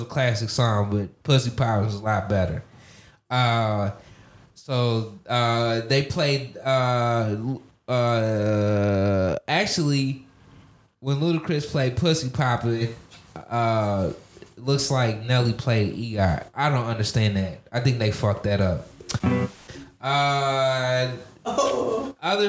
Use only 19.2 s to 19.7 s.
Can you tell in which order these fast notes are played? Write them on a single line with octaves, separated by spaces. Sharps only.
F#2 B2 G3 B3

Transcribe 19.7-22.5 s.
Uh, other